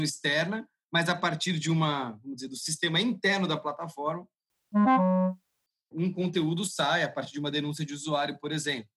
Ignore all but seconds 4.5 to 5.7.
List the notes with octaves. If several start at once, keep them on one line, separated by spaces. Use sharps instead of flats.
G#3
C4
F#3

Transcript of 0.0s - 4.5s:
externa mas a partir de uma, vamos dizer, do sistema interno da plataforma,